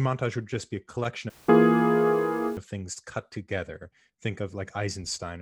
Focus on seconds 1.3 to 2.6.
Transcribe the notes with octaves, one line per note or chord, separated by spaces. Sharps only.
E3 A#3 F4 G#4